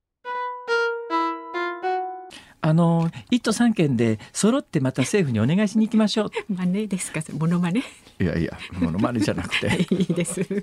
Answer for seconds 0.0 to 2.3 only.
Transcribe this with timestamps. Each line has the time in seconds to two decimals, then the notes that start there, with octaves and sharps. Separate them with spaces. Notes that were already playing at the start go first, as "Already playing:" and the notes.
0.25 B4
0.68 A#4
1.10 E4
1.54 F4
1.83 F#4